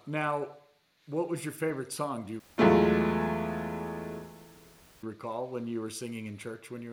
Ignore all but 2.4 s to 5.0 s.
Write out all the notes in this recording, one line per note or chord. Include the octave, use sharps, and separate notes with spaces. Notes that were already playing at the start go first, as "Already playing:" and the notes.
E2 F#3 G#3 A3 F4